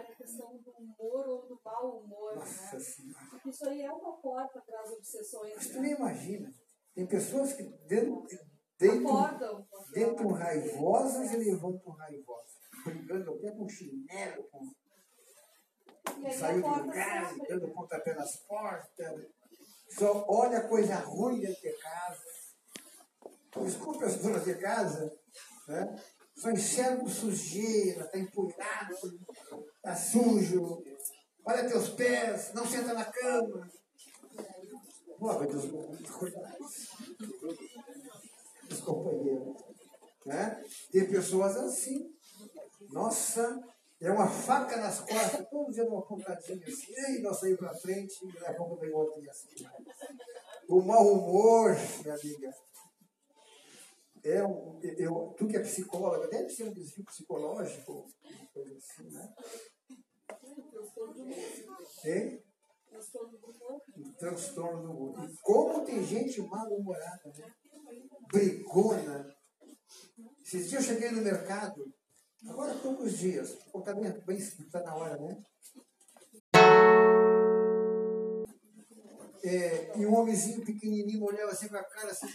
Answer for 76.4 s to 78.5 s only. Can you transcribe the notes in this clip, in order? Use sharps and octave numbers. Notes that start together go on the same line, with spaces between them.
F#3 A3 F#4